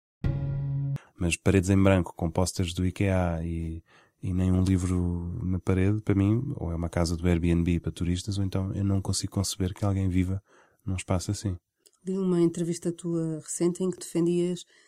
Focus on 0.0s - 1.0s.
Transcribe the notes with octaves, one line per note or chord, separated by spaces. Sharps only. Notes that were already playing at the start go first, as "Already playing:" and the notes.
C#3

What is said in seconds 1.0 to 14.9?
Mas paredes em branco com posters do IKEA e, e nem um livro na parede, para mim, ou é uma casa do Airbnb para turistas, ou então eu não consigo conceber que alguém viva num espaço assim. Li uma entrevista tua recente em que defendias